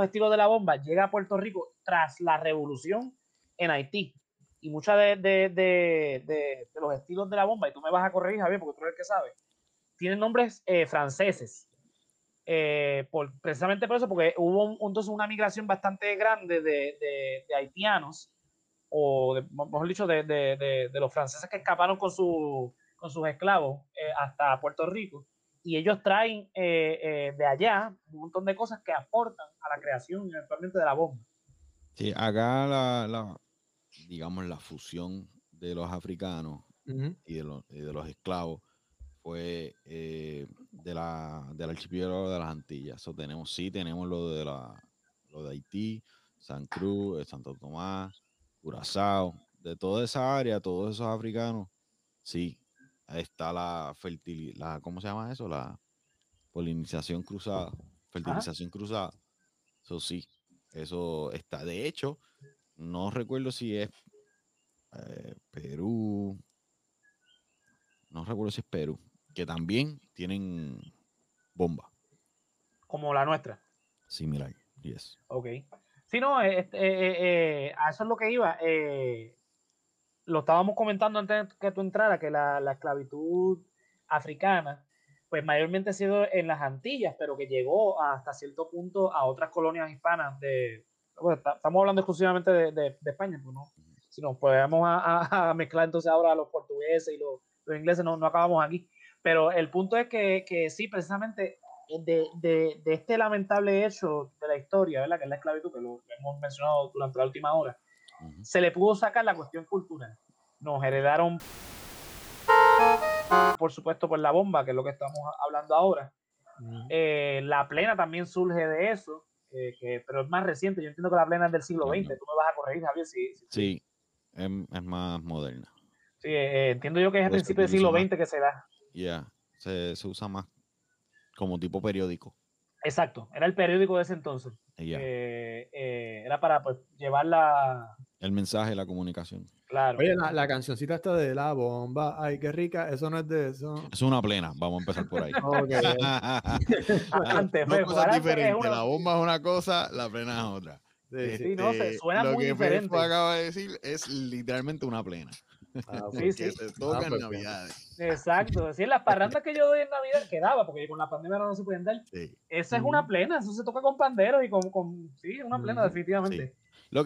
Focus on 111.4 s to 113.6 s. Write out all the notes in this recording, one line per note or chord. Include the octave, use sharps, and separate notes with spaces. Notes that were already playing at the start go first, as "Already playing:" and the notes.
A4 A#4 C5 A#5
A#3 A4 G#5
D#5
F#3 F4 G#4 F#5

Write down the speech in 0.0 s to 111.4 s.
estilos de la bomba llega a Puerto Rico tras la revolución en Haití. Y muchos de, los estilos de la bomba, y tú me vas a corregir, Javier, porque tú eres el que sabe, tienen nombres eh, franceses. Eh, por, precisamente por eso, porque hubo entonces una migración bastante grande de, haitianos, o mejor dicho, de, los franceses que escaparon con, con sus esclavos hasta Puerto Rico y ellos traen eh, eh, de allá un montón de cosas que aportan a la creación eventualmente de la bomba. Sí, acá la, digamos, la fusión de los africanos y, de los, y, de los, esclavos fue eh, de la, del archipiélago de las Antillas. So, tenemos, sí, tenemos lo de, la, lo de Haití, San Cruz, Santo Tomás, Curazao, de toda esa área, todos esos africanos, sí, está la fertilidad, ¿cómo se llama eso? La polinización cruzada, fertilización cruzada. Eso sí, eso está. De hecho, no recuerdo si es eh, Perú, no recuerdo si es Perú, que también tienen bomba. Como la nuestra. Similar, yes. Ok. Sí, no, este, eh, eh, a eso es lo que iba. lo estábamos comentando antes que tú entraras, que la, esclavitud africana, pues mayormente ha sido en las Antillas, pero que llegó hasta cierto punto a otras colonias hispanas de... estamos hablando exclusivamente de, España, pues no. Si nos podemos a, mezclar entonces ahora los portugueses y los, ingleses, no, no acabamos aquí. Pero el punto es que, que sí, precisamente de, de, de, este lamentable hecho de la historia, ¿verdad? Que es la esclavitud, que lo hemos mencionado durante la última hora, se le pudo sacar la cuestión cultural. Nos heredaron,